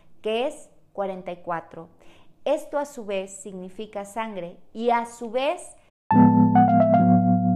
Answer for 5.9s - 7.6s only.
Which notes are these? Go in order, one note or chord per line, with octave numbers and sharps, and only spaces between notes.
A2 F3 G#3 B3 A5
F#5
F5
E5
F5
A2 F#3 B3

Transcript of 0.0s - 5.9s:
que es 44. Esto a su vez significa sangre y a su vez